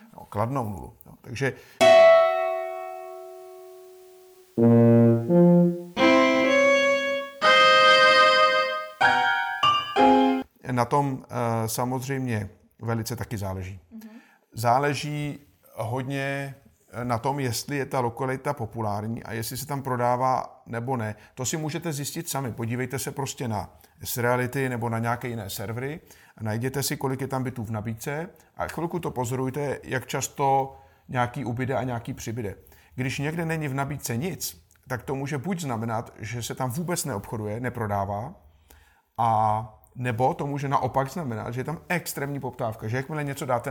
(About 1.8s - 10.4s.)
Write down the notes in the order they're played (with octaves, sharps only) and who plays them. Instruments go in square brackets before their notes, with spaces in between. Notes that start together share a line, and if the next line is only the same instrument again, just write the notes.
[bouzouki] F#4 E5
[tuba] A#2
F3
[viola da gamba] C4 E4
C#5
[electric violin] C5 D#5
[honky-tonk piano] F#5 G5 A#5 F6 G6 G#6
D6 F7 F#7
C4 F4 G#4 G5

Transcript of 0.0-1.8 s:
no, kladnou nulu. No, takže